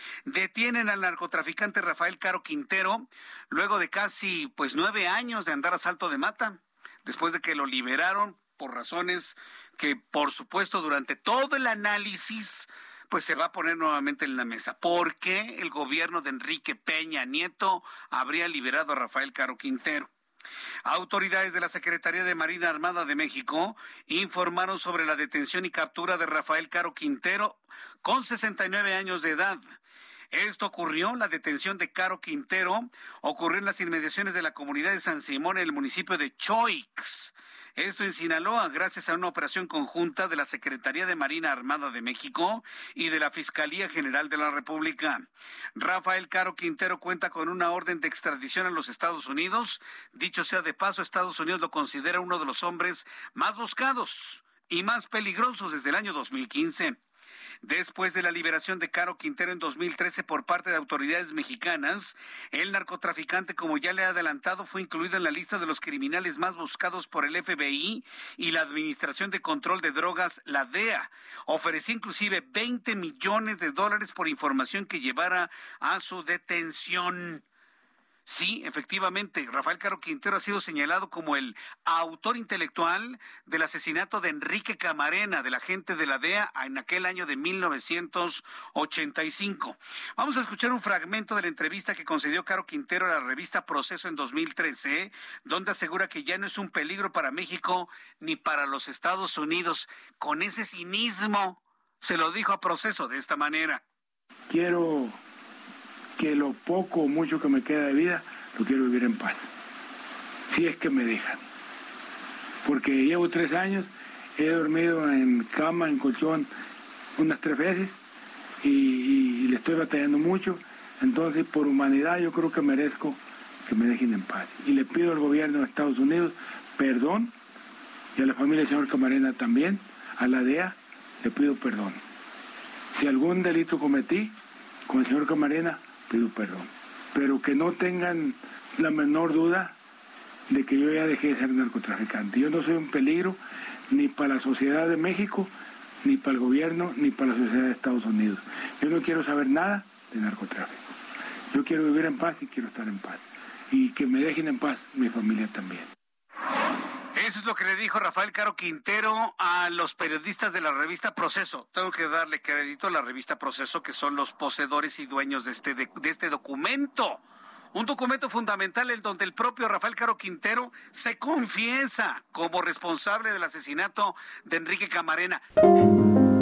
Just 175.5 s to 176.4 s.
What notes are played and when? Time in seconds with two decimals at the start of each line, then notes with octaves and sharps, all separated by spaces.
175.57 D#5
175.63 G3 F4 F5
175.81 G#2
175.98 G#2
176.16 C4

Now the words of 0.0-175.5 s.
Detienen al narcotraficante Rafael Caro Quintero luego de casi pues nueve años de andar a salto de mata, después de que lo liberaron por razones que por supuesto durante todo el análisis pues se va a poner nuevamente en la mesa. ¿Por qué el gobierno de Enrique Peña Nieto habría liberado a Rafael Caro Quintero? Autoridades de la Secretaría de Marina Armada de México informaron sobre la detención y captura de Rafael Caro Quintero con 69 años de edad. Esto ocurrió, la detención de Caro Quintero ocurrió en las inmediaciones de la comunidad de San Simón en el municipio de Choix. Esto en Sinaloa, gracias a una operación conjunta de la Secretaría de Marina Armada de México y de la Fiscalía General de la República. Rafael Caro Quintero cuenta con una orden de extradición a los Estados Unidos. Dicho sea de paso, Estados Unidos lo considera uno de los hombres más buscados y más peligrosos desde el año 2015. Después de la liberación de Caro Quintero en 2013 por parte de autoridades mexicanas, el narcotraficante, como ya le he adelantado, fue incluido en la lista de los criminales más buscados por el FBI y la Administración de Control de Drogas, la DEA. Ofreció inclusive 20 millones de dólares por información que llevara a su detención. Sí, efectivamente, Rafael Caro Quintero ha sido señalado como el autor intelectual del asesinato de Enrique Camarena, del agente de la DEA, en aquel año de 1985. Vamos a escuchar un fragmento de la entrevista que concedió Caro Quintero a la revista Proceso en 2013, donde asegura que ya no es un peligro para México ni para los Estados Unidos. Con ese cinismo se lo dijo a Proceso de esta manera. Quiero que lo poco o mucho que me queda de vida lo quiero vivir en paz. Si es que me dejan. Porque llevo tres años, he dormido en cama, en colchón, unas tres veces y, le estoy batallando mucho. Entonces, por humanidad, yo creo que merezco que me dejen en paz. Y le pido al gobierno de Estados Unidos perdón y a la familia del señor Camarena también, a la DEA, le pido perdón. Si algún delito cometí con el señor Camarena, pido perdón. Pero que no tengan la menor duda de que yo ya dejé de ser narcotraficante. Yo no soy un peligro ni para la sociedad de México, ni para el gobierno, ni para la sociedad de Estados Unidos. Yo no quiero saber nada de narcotráfico. Yo quiero vivir en paz y quiero estar en paz. Y que me dejen en paz mi familia también. Eso es lo que le dijo Rafael Caro Quintero a los periodistas de la revista Proceso. Tengo que darle crédito a la revista Proceso, que son los poseedores y dueños de este, de, este documento. Un documento fundamental en donde el propio Rafael Caro Quintero se confiesa como responsable del asesinato de Enrique Camarena.